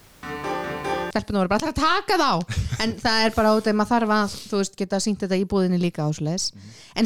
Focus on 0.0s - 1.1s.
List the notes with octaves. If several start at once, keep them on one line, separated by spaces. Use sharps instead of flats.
D3
F3 D4 G4
D3
F3 D4 G4